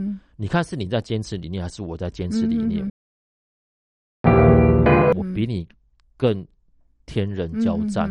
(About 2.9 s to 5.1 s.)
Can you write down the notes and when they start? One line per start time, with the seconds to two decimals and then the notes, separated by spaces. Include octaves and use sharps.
4.24 A#1 D#2 E3 G4 F5
4.86 D3 G#3 F4 B4 G5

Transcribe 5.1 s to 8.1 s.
我比你更天人交战。